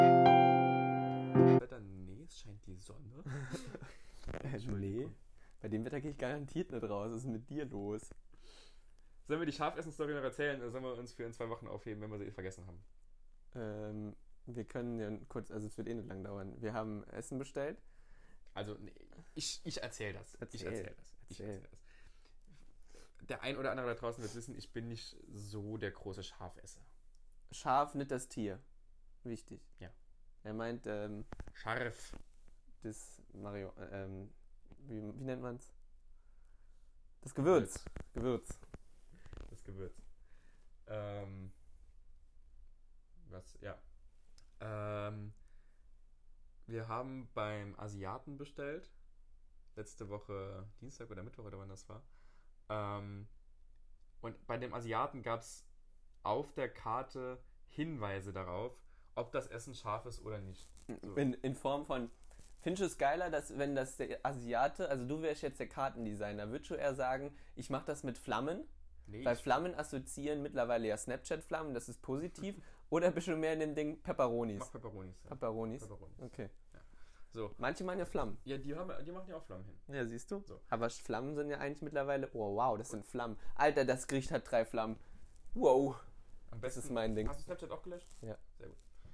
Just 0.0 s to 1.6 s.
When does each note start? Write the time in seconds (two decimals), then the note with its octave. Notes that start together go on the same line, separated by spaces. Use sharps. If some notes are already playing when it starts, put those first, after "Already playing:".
Already playing: C3 F3 F5
0.26 G5
1.35 C3 F3